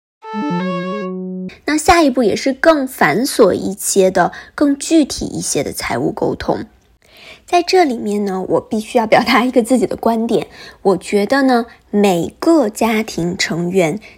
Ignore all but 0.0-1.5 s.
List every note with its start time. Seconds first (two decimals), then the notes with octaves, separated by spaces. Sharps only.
0.24 A4
0.33 G#3
0.42 D4
0.50 F3
0.60 F#3 C#5
0.71 F3
0.83 F#3
0.92 G#3
1.02 F#3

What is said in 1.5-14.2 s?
那下一步也是更繁琐一些的、更具体一些的财务沟通。在这里面呢，我必须要表达一个自己的观点，我觉得呢，每个家庭成员。